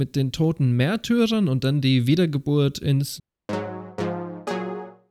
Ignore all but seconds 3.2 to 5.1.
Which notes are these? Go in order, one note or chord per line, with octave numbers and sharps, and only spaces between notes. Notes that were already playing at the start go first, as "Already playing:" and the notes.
G#2 F#3
G#2 F3
A#2 F#3 G#4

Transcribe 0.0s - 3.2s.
mit den toten Märtyrern und dann die Wiedergeburt ins